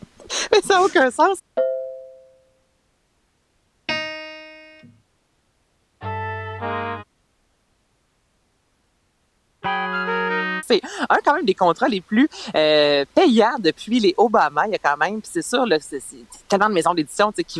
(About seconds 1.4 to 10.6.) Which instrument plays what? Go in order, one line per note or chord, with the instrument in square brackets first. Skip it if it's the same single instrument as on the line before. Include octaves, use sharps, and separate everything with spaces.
[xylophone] C5 E5
[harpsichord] D#4
[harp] G2 A6 [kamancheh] A4 [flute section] E5 A5
[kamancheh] G#3 [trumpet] A#3 [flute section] D#4 G#4
[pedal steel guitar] F#3 B5 [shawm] G#4 [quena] G5
[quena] F6
A#4
[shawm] D#4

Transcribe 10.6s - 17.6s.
C'est un quand même des contrats les plus euh, payants depuis les Obama. Il y a quand même, c'est sûr, là, c'est, c'est tellement de maisons d'édition qui